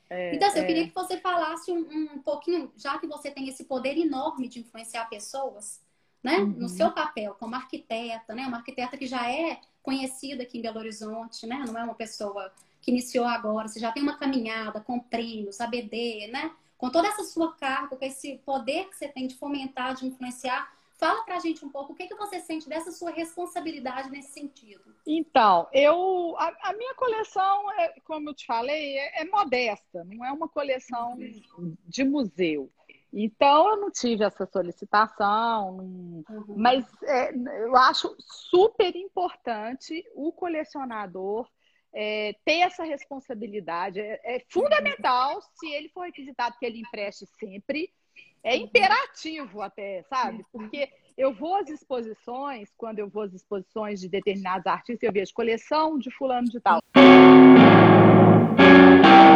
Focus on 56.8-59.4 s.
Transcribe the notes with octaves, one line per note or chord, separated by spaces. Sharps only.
C4 F#4 C#5
A2 E3 F#3 G#3 A#3
F#2 C#4 F#4 G4 C#5
G3 E4 A#4 G5